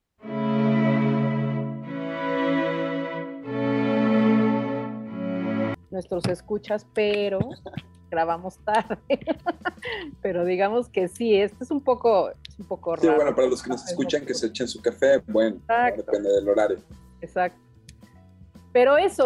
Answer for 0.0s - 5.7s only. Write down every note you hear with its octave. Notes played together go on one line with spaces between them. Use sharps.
C#3 A3 E4
E3 C#4 E4 B4
B2 A3 C#4 A4
A2 F#3 C#4 E4